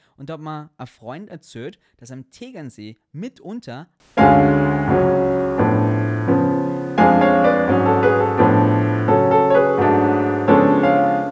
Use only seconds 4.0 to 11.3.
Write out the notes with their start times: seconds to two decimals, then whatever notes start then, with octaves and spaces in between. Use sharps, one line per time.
4.17 D2 D3 G#3 C#4 F5 G#5
4.88 C#2 C#3 F#3 C#4
5.58 A2 F3 B3 D4
6.27 C#3 F3 B3
6.98 F2 F3 G#3 D4 F5 G#5
7.21 C#5 F5
7.44 B4 D5
7.68 G#2 F#3 C#4
7.85 A4
8.03 G#4 B4
8.20 A4
8.38 A2 F3 B3 D4
9.08 C#3 F#3 C#4 A4
9.31 A4
9.50 C#5
9.55 G#4 B4
9.78 G#2 F#3 A3 D4
10.48 C#3 F3 G#3 B3 D4 A4 C#5
10.83 C#5 F5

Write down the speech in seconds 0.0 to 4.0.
und da hat mir ein Freund erzählt, dass am Tegernsee mitunter